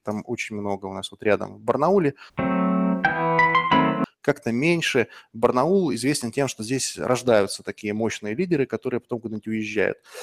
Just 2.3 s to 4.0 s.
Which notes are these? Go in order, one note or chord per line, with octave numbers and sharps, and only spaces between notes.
F#3 A3 C4
E3 B3 G5
B5
C6
D#3 F#3 A3 C4 B5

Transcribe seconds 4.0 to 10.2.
как-то меньше. Барнаул известен тем, что здесь рождаются такие мощные лидеры, которые потом куда-нибудь уезжают